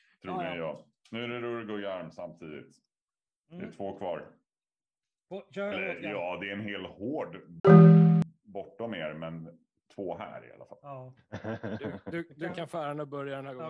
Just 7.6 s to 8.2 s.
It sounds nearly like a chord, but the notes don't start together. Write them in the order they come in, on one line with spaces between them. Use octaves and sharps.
G4 E3 G#3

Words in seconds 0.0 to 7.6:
troligen Ja. Nu är det Rurg och Garm samtidigt. Det är Mm. två kvar. Kör Eller ja, det är en hel hård